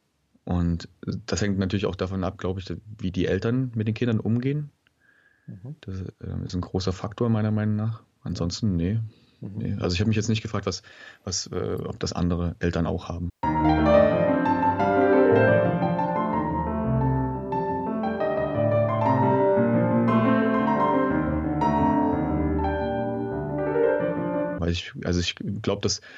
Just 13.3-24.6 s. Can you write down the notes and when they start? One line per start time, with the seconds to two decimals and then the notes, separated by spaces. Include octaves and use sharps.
13.43 D#2 A#5
13.60 D#3 F5
13.69 G5
13.78 A3
13.86 D5
13.94 G2 D#5
14.11 F3
14.28 C4
14.45 G2 A5
14.62 G2 A5
14.79 G3 F5
14.96 C4 G4
15.13 C4 A4
15.25 A#4
15.31 A2 C5
15.47 F3 D5
15.65 F3 F5
15.81 F3 G5
15.98 D4 A5
16.16 A3 C6
16.33 D#2 A#5
16.50 F3
16.67 A3
16.84 C2
17.01 C3 A5
17.18 C3
17.35 G3
17.52 F3 A5
17.69 F2
17.86 A3
18.03 G3 G5
18.20 D3 D#5
18.37 D2 D#5
18.54 A2 D5
18.71 A2 D5
18.88 A2 C6
19.01 A5
19.06 C3 A#5
19.23 G3
19.40 D4
19.57 A#2
19.74 F3
19.91 A#2
20.08 A3 C6
20.25 C4
20.42 A3
20.54 D3 C6
20.67 A#5
20.76 G3 C6
20.93 C4
21.10 D#2
21.27 D#2
21.44 D3
21.61 A3 A#5
21.78 F2
21.96 D3
22.12 D#2
22.29 G3
22.46 G3
22.58 A5
22.64 D4 G5
22.81 A#2
22.98 G3
23.14 D4
23.31 D2
23.49 D4
23.58 G4
23.66 D4 A4
23.74 A#4
23.83 D4 C5
24.00 F3 D5
24.17 F3
24.34 D4 D5